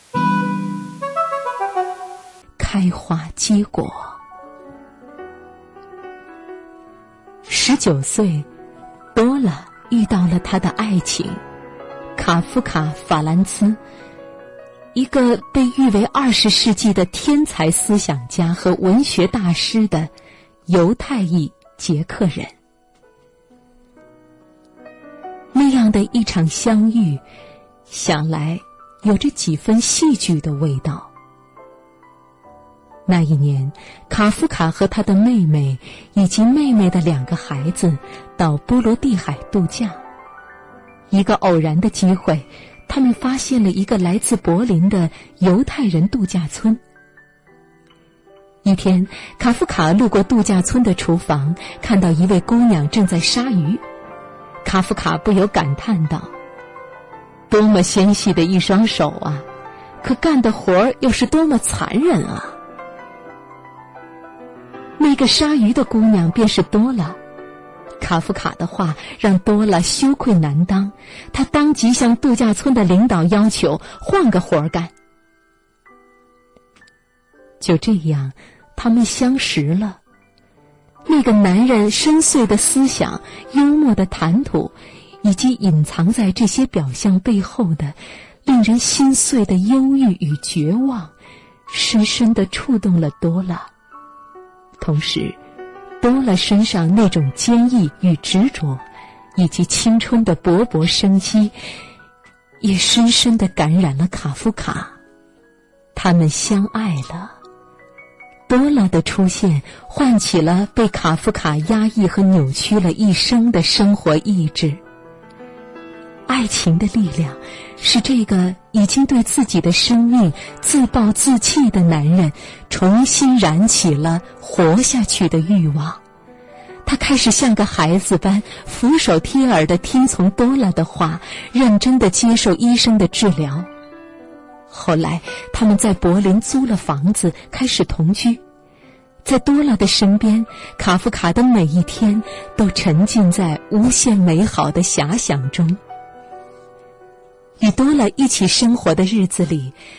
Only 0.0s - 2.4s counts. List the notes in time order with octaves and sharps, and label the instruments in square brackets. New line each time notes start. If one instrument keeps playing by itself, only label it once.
[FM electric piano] C#3 E3 G3 B3 D4 [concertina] B4
[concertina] C#5
E5
C#5
B4
G4
F#4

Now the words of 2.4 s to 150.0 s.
开花结果。十九岁，多拉遇到了他的爱情——卡夫卡·法兰兹，一个被誉为二十世纪的天才思想家和文学大师的犹太裔捷克人。那样的一场相遇，想来有着几分戏剧的味道。那一年，卡夫卡和他的妹妹以及妹妹的两个孩子到波罗的海度假。一个偶然的机会，他们发现了一个来自柏林的犹太人度假村。一天，卡夫卡路过度假村的厨房，看到一位姑娘正在杀鱼，卡夫卡不由感叹道：“多么纤细的一双手啊！可干的活儿又是多么残忍啊！”那个杀鱼的姑娘便是多拉。卡夫卡的话让多拉羞愧难当，他当即向度假村的领导要求换个活儿干。就这样，他们相识了。那个男人深邃的思想、幽默的谈吐，以及隐藏在这些表象背后的令人心碎的忧郁与绝望，深深的触动了多拉。同时，多拉身上那种坚毅与执着，以及青春的勃勃生机，也深深的感染了卡夫卡。他们相爱了。多拉的出现唤起了被卡夫卡压抑和扭曲了一生的生活意志。爱情的力量是这个已经对自己的生命自暴自弃的男人重新燃起了活下去的欲望。他开始像个孩子般俯首贴耳的听从多拉的话，认真的接受医生的治疗。后来，他们在柏林租了房子，开始同居。在多拉的身边，卡夫卡的每一天都沉浸在无限美好的遐想中。多了一起生活的日子里，